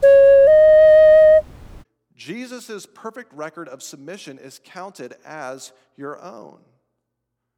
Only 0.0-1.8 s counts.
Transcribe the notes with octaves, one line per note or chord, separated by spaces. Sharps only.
C#5
D#5